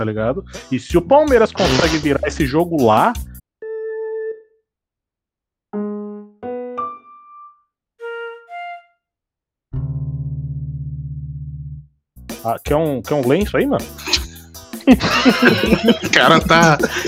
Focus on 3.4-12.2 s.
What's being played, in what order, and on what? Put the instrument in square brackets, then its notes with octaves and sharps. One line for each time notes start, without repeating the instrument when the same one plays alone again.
[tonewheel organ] A4
[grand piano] G#3
B3
D6
[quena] A#4
F5
[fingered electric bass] D2 C3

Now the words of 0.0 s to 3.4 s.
ligado? E se o Palmeiras consegue virar esse jogo lá.